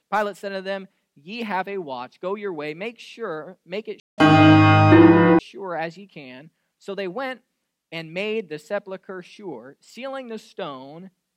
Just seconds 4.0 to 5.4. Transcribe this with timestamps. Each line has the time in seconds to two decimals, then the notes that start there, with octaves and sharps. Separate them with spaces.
4.20 G#2 D#3 D#4 D#6
4.92 F3 E4 B4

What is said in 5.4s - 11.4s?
sure as ye can. So they went and made the sepulchre sure, sealing the stone